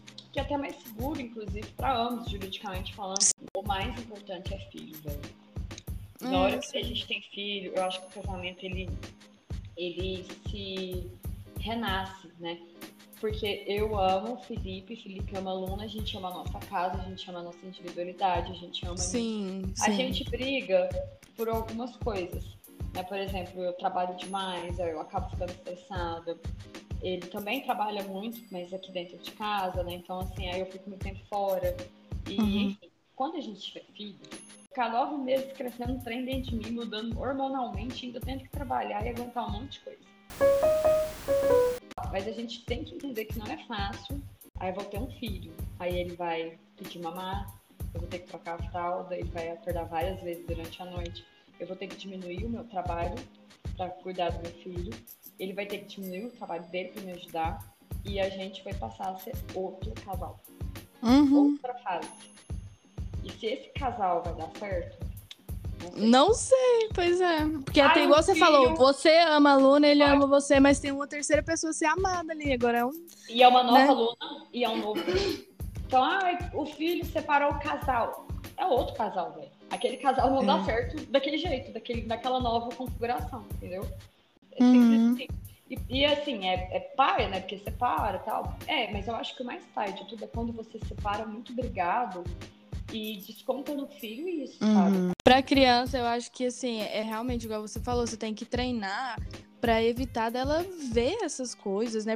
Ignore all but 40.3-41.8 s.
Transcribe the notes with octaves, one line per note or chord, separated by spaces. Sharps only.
C#5
D#5
D#5
C#5
C#5
B4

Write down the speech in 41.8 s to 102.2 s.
Mas a gente tem que entender que não é fácil Aí eu vou ter um filho. Aí ele vai pedir mamar, eu vou ter que trocar a fralda, ele vai acordar várias vezes durante a noite. Eu vou ter que diminuir o meu trabalho para cuidar do meu filho. Ele vai ter que diminuir o trabalho dele para me ajudar. E a gente vai passar a ser outro casal. Uhum. Outra fase. E se esse casal vai dar certo, não sei, pois é. Porque Ai, até igual você filho... falou, você ama a Luna, ele ama você, mas tem uma terceira pessoa a ser amada ali. Agora é um. E é uma nova né? Luna e é um novo filho. Então, ai, o filho separou o casal. É outro casal, velho. Aquele casal não é. dá certo daquele jeito, daquele, daquela nova configuração, entendeu? É uhum. assim. E, e, assim, é, é pai, né? Porque separa e tal. É, mas eu acho que o mais pai de tudo é quando você separa muito brigado e desconta no filho isso, Uhum. sabe? Pra criança, eu acho que assim, é realmente igual você falou, você tem que treinar pra evitar dela ver essas coisas, né?